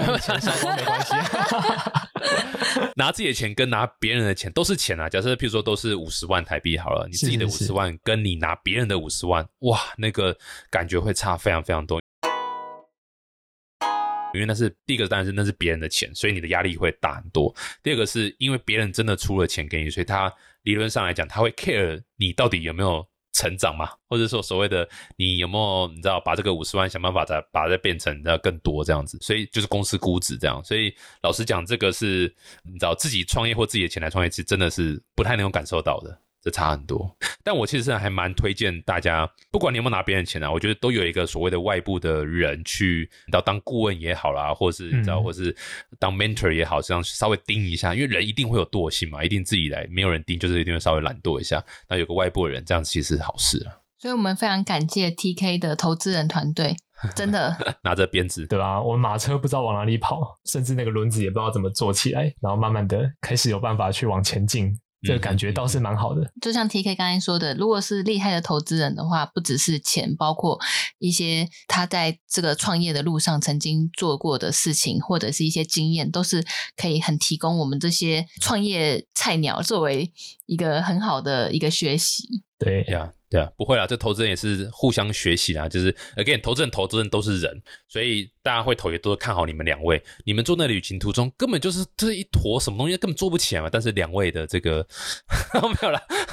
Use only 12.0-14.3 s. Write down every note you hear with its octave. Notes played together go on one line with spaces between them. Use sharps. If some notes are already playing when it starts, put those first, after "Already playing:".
D#3 G#3 B3 F#4 B4
C#3 G#3 B3 D#4 G#4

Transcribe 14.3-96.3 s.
因为那是第一个当然是那是别人的钱，所以你的压力会大很多。第二个是因为别人真的出了钱给你，所以他理论上来讲他会 care 你到底有没有。成长嘛，或者说所谓的你有没有你知道把这个五十万想办法再把它变成的更多这样子，所以就是公司估值这样。所以老实讲，这个是你知道自己创业或自己的钱来创业，其实真的是不太能够感受到的。这差很多，但我其实还蛮推荐大家，不管你有没有拿别人钱啊，我觉得都有一个所谓的外部的人去，你知道当顾问也好啦，或者是你知道，或是 当 mentor 也好，这样稍微盯一下，因为人一定会有惰性嘛，一定自己来，没有人盯，就是一定会稍微懒惰一下。那有个外部的人，这样其实是好事啊。所以我们非常感谢 TK 的投资人团队，真的拿着鞭子，对吧？我们马车不知道往哪里跑，甚至那个轮子也不知道怎么做起来，然后慢慢的开始有办法去往前进。这个感觉倒是蛮好的，就像 T K 刚才说的，如果是厉害的投资人的话，不只是钱，包括 一些他在这个创业的路上曾经做过的事情，或者是一些经验，都是可以很提供我们这些创业菜鸟作为一个很好的一个学习。对呀。对啊，不会啦，这投资人也是互相学习啦。就是 again，投资人、投资人都是人，所以大家会投也都看好你们两位。你们做那旅行途中根本就是这一坨什么东西，根本做不起来嘛。但是两位的这个没有了，